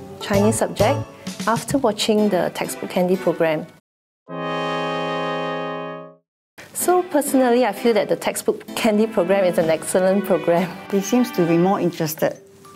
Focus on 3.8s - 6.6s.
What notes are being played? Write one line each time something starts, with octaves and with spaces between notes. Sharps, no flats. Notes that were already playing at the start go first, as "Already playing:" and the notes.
E3 C4 G#4 C5 C#5 D#5